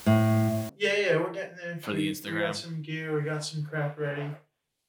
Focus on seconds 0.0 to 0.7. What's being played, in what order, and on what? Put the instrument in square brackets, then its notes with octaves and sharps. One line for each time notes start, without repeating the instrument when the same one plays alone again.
[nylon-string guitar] A2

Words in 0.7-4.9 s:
Yeah, yeah, we're getting there. For the We- We Instagram. got some gear. We got some crap ready.